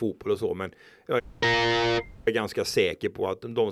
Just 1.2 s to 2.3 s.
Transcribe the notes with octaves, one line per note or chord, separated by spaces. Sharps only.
F4 A#4